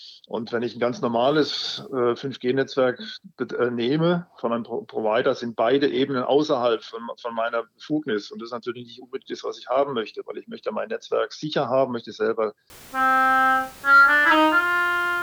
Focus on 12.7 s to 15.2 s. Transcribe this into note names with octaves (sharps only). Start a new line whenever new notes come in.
C4
C#4
D4
E4
D#4
F4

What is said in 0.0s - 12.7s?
Und wenn ich ein ganz normales äh, 5G-Netzwerk äh, nehme von einem Pro Provider, sind beide Ebenen außerhalb von, von, meiner Befugnis. Und das ist natürlich nicht unbedingt das, was ich haben möchte, weil ich möchte mein Netzwerk sicher haben, möchte selber,